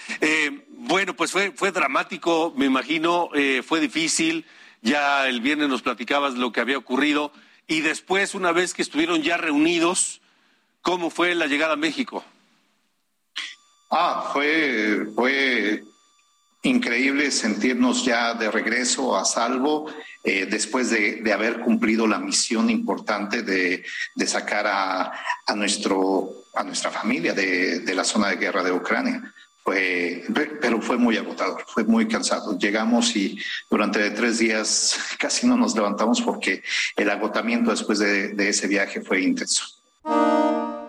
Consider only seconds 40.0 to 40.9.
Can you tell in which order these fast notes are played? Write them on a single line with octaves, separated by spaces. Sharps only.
D#4 A#3 D4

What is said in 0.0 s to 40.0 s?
Eh, bueno, pues fue, fue dramático, me imagino. Eh, fue difícil. Ya el viernes nos platicabas lo que había ocurrido. Y después, una vez que estuvieron ya reunidos, ¿cómo fue la llegada a México? Ah, fue, fue increíble sentirnos ya de regreso a salvo eh, después de, haber cumplido la misión importante de, sacar a, a, nuestro, a nuestra familia de, de, la zona de guerra de Ucrania. Fue, pero fue muy agotador, fue muy cansado. Llegamos y durante tres días casi no nos levantamos porque el agotamiento después de, ese viaje fue intenso.